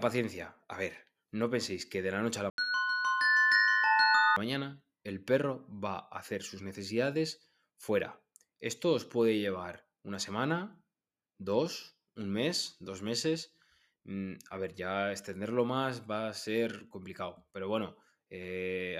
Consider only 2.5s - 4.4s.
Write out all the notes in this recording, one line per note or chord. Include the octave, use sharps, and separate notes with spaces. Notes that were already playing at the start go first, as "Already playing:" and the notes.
F#6
C6
F#6
C6
F#6 A6
C6
F#6 A#6
C6
A5
F#6
D#6